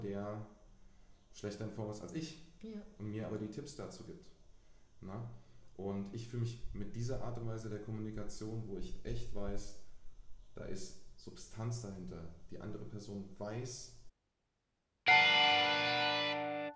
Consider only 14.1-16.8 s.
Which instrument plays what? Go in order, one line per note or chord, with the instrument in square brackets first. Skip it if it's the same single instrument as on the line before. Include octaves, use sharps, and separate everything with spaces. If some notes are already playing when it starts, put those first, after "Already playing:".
[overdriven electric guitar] D4 A#4 [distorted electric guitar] B4 [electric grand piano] F#5 A5 [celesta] C7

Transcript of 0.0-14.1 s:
der schlechter in Form ist als ich Ja. und mir aber die Tipps dazu gibt. Na? Und ich fühle mich mit dieser Art und Weise der Kommunikation, wo ich echt weiß, da ist Substanz dahinter. Die andere Person weiß,